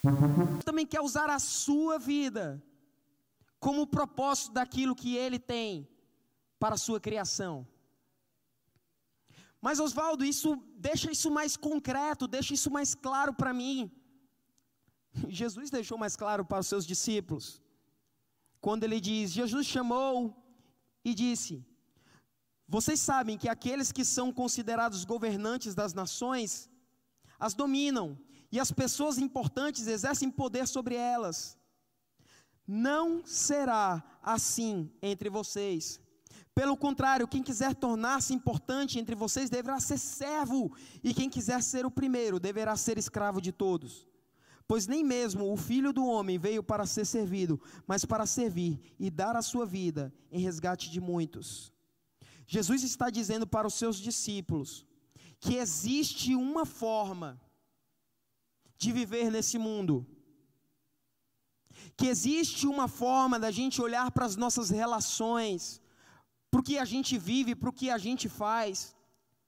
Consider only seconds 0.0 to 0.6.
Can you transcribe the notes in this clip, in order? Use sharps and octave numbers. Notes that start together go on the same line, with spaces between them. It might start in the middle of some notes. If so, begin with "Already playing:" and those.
C#3
D3
F3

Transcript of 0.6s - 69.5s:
também quer usar a sua vida como propósito daquilo que ele tem para a sua criação. Mas Oswaldo, isso deixa isso mais concreto, deixa isso mais claro para mim. Jesus deixou mais claro para os seus discípulos. Quando ele diz: Jesus chamou e disse: Vocês sabem que aqueles que são considerados governantes das nações as dominam, e as pessoas importantes exercem poder sobre elas. Não será assim entre vocês. Pelo contrário, quem quiser tornar-se importante entre vocês deverá ser servo, e quem quiser ser o primeiro deverá ser escravo de todos. Pois nem mesmo o filho do homem veio para ser servido, mas para servir e dar a sua vida em resgate de muitos. Jesus está dizendo para os seus discípulos que existe uma forma de viver nesse mundo, que existe uma forma da gente olhar para as nossas relações, para o que a gente vive, para o que a gente faz,